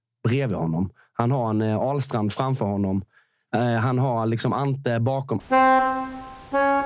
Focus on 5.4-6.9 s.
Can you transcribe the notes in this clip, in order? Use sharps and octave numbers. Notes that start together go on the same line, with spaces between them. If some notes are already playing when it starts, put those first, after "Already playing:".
C4 C5
C#4 C#5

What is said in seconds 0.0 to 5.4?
bredvid honom. Han har en eh, Ahlstrand framför honom. Eh, Han har liksom Ante bakom.